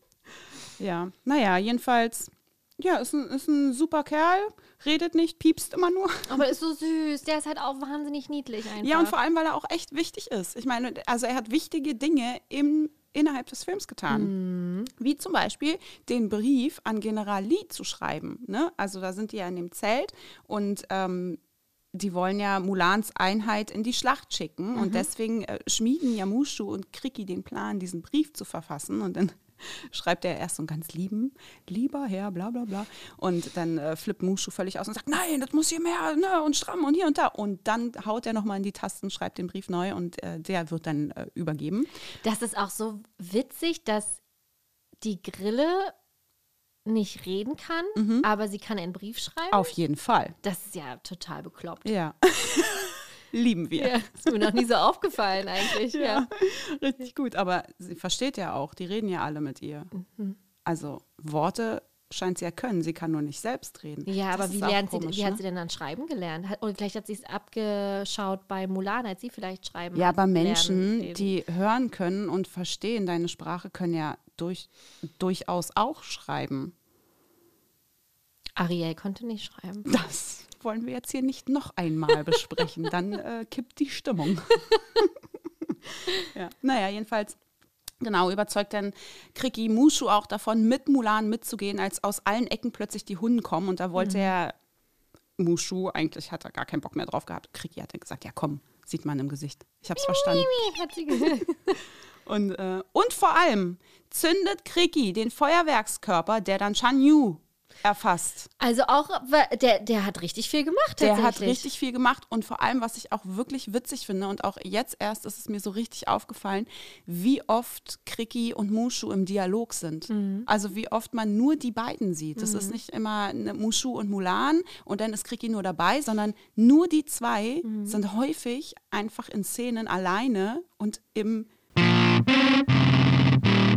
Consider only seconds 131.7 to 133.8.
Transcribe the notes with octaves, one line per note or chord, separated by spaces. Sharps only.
A#2 F3
C4 C#4
F#2 C3
A#2 G3